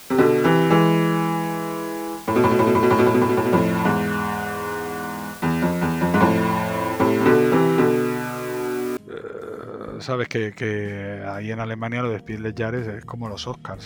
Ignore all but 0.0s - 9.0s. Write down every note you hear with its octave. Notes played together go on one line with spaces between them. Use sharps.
C3
B2 D3
C3 E3
E3 G#3
A2
B2
A2
B2
A2
B2
A2
B2
A2
B2
A2
B2
A2
B2
A2
B2
F2 A2
E2 G#2
E2
F2
E2
F2
G#2
F2 A2
A2 C3
C3
B2 D3
C3 E3
B2 D3